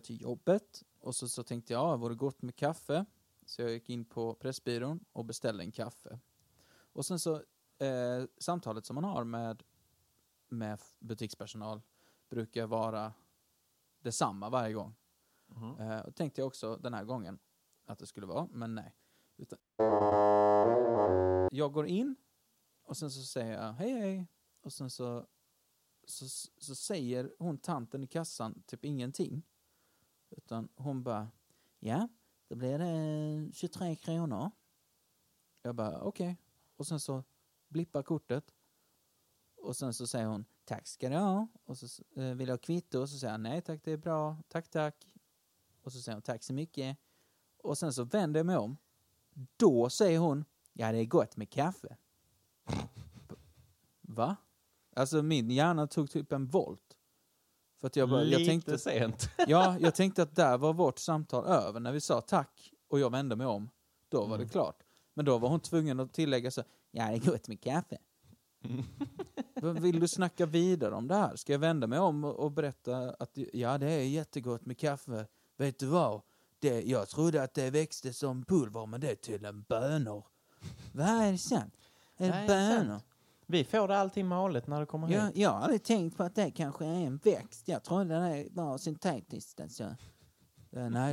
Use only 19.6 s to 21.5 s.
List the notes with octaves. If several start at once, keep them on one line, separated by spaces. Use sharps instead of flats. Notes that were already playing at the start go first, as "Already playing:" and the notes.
A2
G#2
G#2
G#2
A#2
B2
A#2
G#2
F#2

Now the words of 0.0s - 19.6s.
till jobbet och så, så tänkte jag, ja, vore gott med kaffe. Så jag gick in på Pressbyrån och beställde en kaffe. Och sen så, eh, samtalet som man har med, med butikspersonal brukar vara detsamma varje gång. Mhm. Eh, och tänkte jag också den här gången att det skulle vara, men nej. Utan